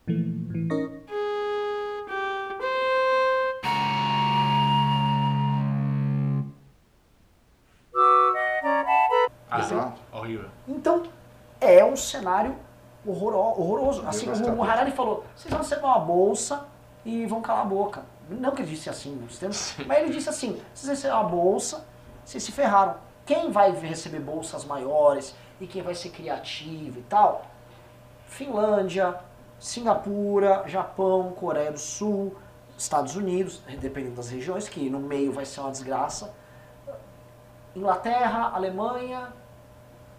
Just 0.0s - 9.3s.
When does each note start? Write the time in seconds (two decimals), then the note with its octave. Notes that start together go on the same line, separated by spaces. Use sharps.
0.08 A#2 E3 F3 A3
0.50 A2 E3
0.70 C#4 D#4 A#4 D#5 C#6 A#6
1.10 G#4
2.09 G4
2.62 C5
3.64 C#2 F#4 A#5
7.94 F#4 B4 D6 E6
8.33 D#5 F#5
8.63 C#4 D5 A#5
8.85 E5 F#5 A5 B5
9.10 A4 B4 A#5 B5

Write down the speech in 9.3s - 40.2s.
Ah, Exato. horrível. Então, é um cenário horroro- horroroso. Assim, o, o Harari falou, vocês vão receber uma bolsa e vão calar a boca. Não que ele disse assim, mas ele disse assim, vocês receberam uma bolsa, vocês se ferraram. Quem vai receber bolsas maiores e quem vai ser criativo e tal? Finlândia, Singapura, Japão, Coreia do Sul, Estados Unidos, dependendo das regiões, que no meio vai ser uma desgraça. Inglaterra, Alemanha,